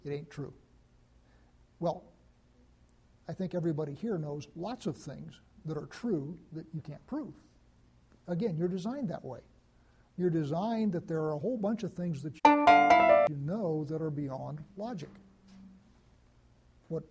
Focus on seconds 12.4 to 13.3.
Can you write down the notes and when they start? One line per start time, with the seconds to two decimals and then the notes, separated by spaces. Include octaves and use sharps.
12.45 D4 A5
12.67 D3 F5
12.90 E4 F5
13.00 E5
13.09 D5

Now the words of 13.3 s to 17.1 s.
you know that are beyond logic. What